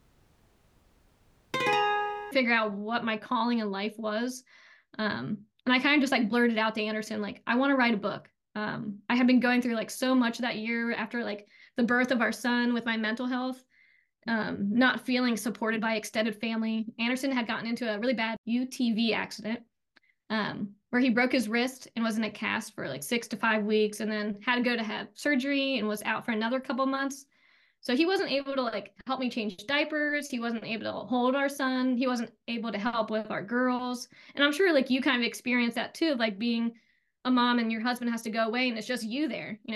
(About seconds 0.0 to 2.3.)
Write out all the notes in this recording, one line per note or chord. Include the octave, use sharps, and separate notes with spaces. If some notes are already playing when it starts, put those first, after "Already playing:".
C5
B4
G#4
A#5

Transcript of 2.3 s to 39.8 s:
figure out what my calling in life was. and I kind of just like blurted out to Anderson, like, I want to write a book um, I had been going through like so much that year after like the birth of our son with my mental health, um, not feeling supported by extended family. Anderson had gotten into a really bad UTV accident um, where he broke his wrist and was in a cast for like six to five weeks and then had to go to have surgery and was out for another couple months. So he wasn't able to like help me change diapers. He wasn't able to hold our son. He wasn't able to help with our girls. And I'm sure like you kind of experienced that too, of like being a mom and your husband has to go away and it's just you there, you